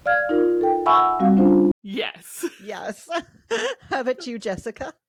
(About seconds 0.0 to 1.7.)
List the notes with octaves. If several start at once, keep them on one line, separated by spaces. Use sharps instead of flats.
D5 F5 F6 G#6
D#4 F4 A#4
A4 G5
E5 F#5 G#5 B5 C#6 E6
G3 C4 F#4 F5
C#4 D4 F4 C5